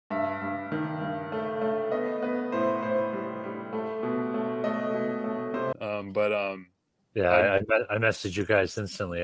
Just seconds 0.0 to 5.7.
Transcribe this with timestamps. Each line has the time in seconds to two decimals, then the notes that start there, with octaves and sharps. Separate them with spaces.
0.10 G2 E5
0.41 G2
0.72 D#3
1.01 G2
1.32 A3
1.61 A3
1.92 B3 D#5
2.22 B3 B4
2.52 A2 C5
2.83 A2 C5
3.13 G3
3.44 G3
3.73 A3
4.03 B2
4.34 A3
4.64 A3 D#5
4.94 B2
5.24 A3
5.54 C3 C5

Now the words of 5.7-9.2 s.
Um, but um, yeah, I, I, I, messaged you guys instantly.